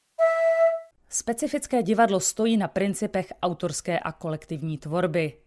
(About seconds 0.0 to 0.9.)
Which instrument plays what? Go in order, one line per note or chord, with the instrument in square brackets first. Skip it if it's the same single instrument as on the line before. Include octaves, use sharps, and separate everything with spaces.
[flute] E5